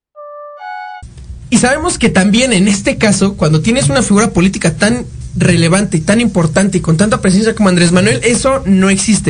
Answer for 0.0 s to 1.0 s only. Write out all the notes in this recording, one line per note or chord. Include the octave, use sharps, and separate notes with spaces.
D5
F#5 G#5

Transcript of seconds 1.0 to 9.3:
y sabemos que también en este caso, cuando tienes una figura política tan relevante y tan importante y con tanta presencia como Andrés Manuel, eso no existe.